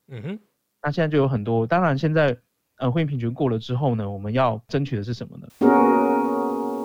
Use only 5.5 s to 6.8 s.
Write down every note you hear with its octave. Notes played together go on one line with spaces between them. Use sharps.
A#3 B3 C#4 F#4 G#4 A#4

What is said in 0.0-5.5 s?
嗯哼，那现在就有很多，当然现在呃婚姻平权过了之后呢，我们要争取的是什么呢？